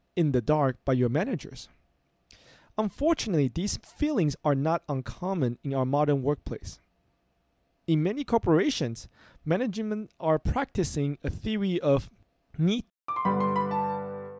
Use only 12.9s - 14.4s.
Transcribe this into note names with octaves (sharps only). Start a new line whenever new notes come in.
D6
C6
G2 D3 G3 B3 B5
C6
B5
A5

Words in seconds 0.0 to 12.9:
in the dark by your managers. Unfortunately, these feelings are not uncommon in our modern workplace. In many corporations, management are practicing a theory of need